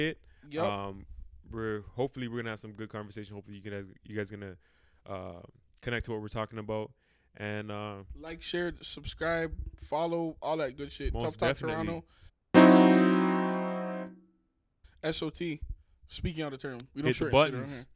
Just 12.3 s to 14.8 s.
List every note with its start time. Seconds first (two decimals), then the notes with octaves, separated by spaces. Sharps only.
12.54 F#3 C4 D#4 E4 F#4